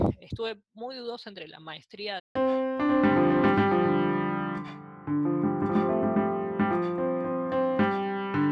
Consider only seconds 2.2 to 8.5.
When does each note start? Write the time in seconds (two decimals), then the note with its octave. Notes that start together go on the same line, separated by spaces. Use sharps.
2.35 C4
2.79 D4
2.89 C4
3.03 G3
3.10 D3
3.16 F3
3.30 C4
3.44 G3
3.57 G3
3.71 F3
3.85 D3
5.07 D3
5.25 F3
5.43 G3
5.62 G3
5.69 F3
5.75 G3
5.82 C4
5.89 A3
6.03 G3
6.16 G3
6.60 G3
6.70 F3
6.98 C4
7.24 C4
7.52 C4
7.79 G3
8.34 D3